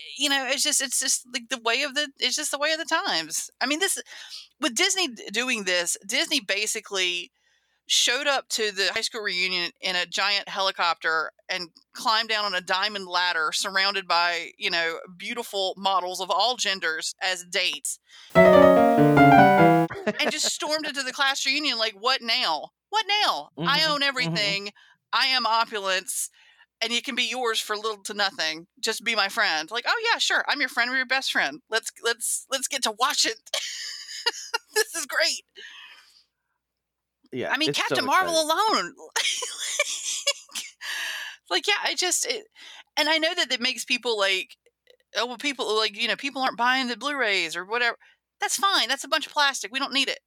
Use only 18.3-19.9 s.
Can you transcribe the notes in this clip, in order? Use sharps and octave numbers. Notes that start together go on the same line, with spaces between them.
F#3 E5
D#5
C#4 D5
D#5
A#3
D3
C#3 F5
G5
G3 F#5
E3 F5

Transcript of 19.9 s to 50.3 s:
and just stormed into the class reunion like, what now? What now? I Mhm, own everything. I am opulence. And you can be yours for little to nothing. Just be my friend. Like, oh yeah, sure. I'm your friend. We're your best friend. Let's let's let's get to watch it. this is great. Yeah, I mean, it's so Captain Marvel alone. like, yeah, I just, it, and I know that it makes people like, oh, well, people like, you know, people aren't buying the Blu-rays or whatever. That's fine. That's a bunch of plastic. We don't need it.